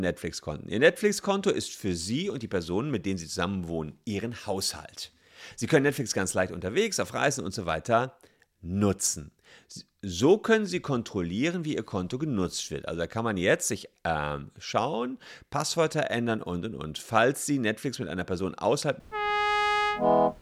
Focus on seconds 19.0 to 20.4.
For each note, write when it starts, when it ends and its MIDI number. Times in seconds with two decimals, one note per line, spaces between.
19.14 19.97 68
19.97 20.27 52
19.97 20.27 56
19.97 20.27 59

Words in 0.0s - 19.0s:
Netflix-Konten. Ihr Netflix-Konto ist für Sie und die Personen, mit denen Sie zusammen wohnen, Ihren Haushalt. Sie können Netflix ganz leicht unterwegs, auf Reisen und so weiter nutzen. So können Sie kontrollieren, wie Ihr Konto genutzt wird. Also da kann man jetzt sich ähm, schauen, Passwörter ändern und und und. Falls Sie Netflix mit einer Person außerhalb